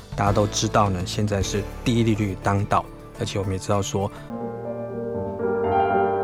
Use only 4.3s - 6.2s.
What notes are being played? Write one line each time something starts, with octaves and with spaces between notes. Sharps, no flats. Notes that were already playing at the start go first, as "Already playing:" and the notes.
Already playing: A#2 C5
G3 A#3
A#2 D5
G3 A#3
G2
G3 A#3
G2 F5
G5
F5
G3 A#3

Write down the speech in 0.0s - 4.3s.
大家都知道呢，现在是低利率当道，而且我们也知道说，